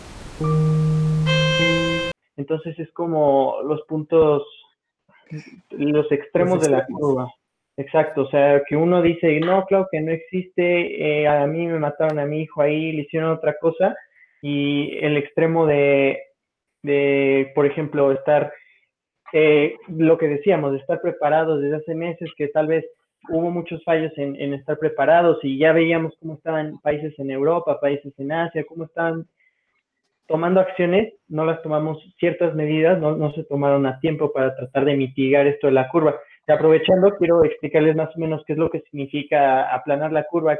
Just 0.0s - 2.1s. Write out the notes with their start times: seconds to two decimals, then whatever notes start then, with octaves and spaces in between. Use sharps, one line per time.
0.41 D#3 D6
1.27 C5
1.59 E3 C7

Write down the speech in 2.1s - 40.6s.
Entonces es como los puntos, los extremos de la curva. Exacto, o sea, que uno dice, no, claro que no existe, eh, a mí me mataron a mi hijo ahí, le hicieron otra cosa, y el extremo de, de por ejemplo, estar, eh, lo que decíamos, de estar preparados desde hace meses, que tal vez hubo muchos fallos en, estar preparados y ya veíamos cómo estaban países en Europa, países en Asia, cómo estaban tomando acciones, no las tomamos ciertas medidas, no, no se tomaron a tiempo para tratar de mitigar esto de la curva. Y aprovechando, quiero explicarles más o menos qué es lo que significa aplanar la curva,